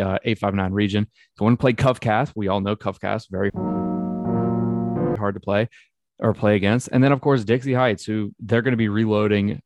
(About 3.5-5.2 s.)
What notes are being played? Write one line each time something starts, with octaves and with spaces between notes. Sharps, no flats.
G#2 F#3 A#3 D#4
A#2 F#3 A#3 F4 A#4
D3 F3 B3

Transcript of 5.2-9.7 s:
hard to play or play against. And then of course Dixie Heights, who they're going to be reloading